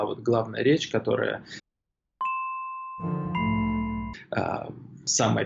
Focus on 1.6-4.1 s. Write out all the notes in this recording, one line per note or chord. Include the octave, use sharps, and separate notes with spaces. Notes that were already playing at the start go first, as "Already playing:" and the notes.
C6 E7
D3 D#3 F3
B1 G#2 A3 B5 C7 F7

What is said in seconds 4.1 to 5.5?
э, самая